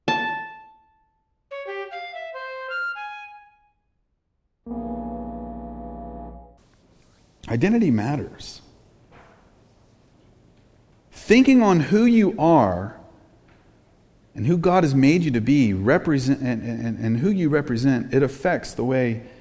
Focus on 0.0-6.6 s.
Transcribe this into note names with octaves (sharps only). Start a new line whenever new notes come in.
A5
C#5
G4
F5
E5
C5
F6
G#5
A#1 G2 C#3 E3 A#3 B3